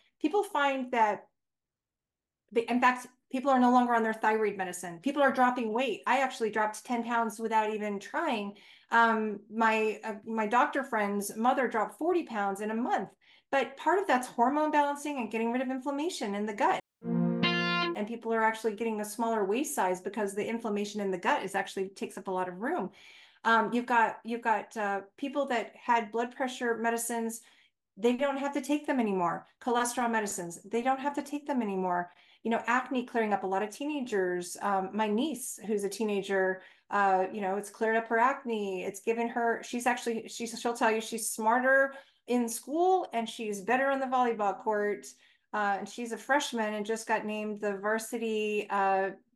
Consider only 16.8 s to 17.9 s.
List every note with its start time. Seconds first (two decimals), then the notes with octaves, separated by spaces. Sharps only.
17.05 F3 A#3
17.44 F4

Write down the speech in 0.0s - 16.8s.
people find that in fact people are no longer on their thyroid medicine. People are dropping weight. I actually dropped 10 pounds without even trying. Um, my uh, my doctor friend's mother dropped 40 pounds in a month. But part of that's hormone balancing and getting rid of inflammation in the gut.